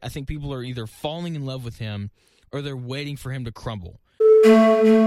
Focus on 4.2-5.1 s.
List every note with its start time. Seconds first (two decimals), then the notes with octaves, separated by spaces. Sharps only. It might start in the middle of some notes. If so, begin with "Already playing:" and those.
Already playing: A4
4.44 A3
4.86 A3